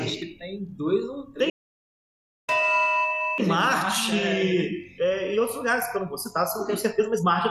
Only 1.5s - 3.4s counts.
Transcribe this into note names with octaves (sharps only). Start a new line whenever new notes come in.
D#5 F5 B5 E7